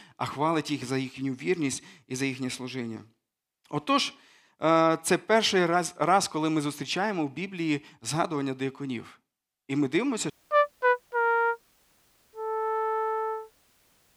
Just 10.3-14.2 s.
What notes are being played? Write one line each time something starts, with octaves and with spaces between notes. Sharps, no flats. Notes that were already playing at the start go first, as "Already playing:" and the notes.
D5
B4
A#4
A4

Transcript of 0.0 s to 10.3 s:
а хвалить їх за їхню вірність і за їхнє служіння. Отож, е, це перший раз, раз, коли ми зустрічаємо в Біблії згадування дияконів. І ми дивимося,